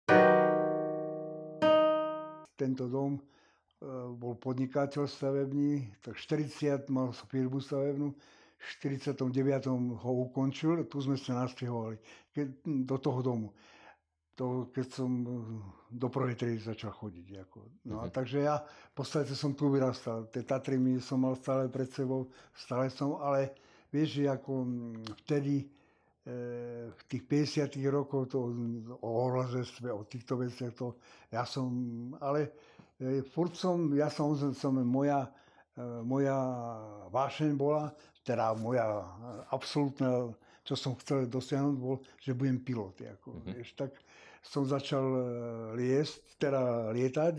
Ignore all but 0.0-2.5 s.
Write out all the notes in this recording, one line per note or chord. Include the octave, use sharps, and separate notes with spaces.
D#3 F#3 G4 B4
D#4